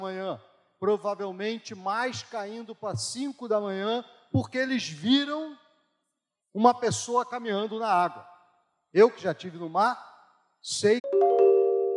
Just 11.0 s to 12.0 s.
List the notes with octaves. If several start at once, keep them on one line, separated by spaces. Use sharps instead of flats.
C#5
G4
F5
A#4
G4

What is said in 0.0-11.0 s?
manhã. Provavelmente mais caindo para cinco da manhã, porque eles viram uma pessoa caminhando na água. Eu que já tive no mar, sei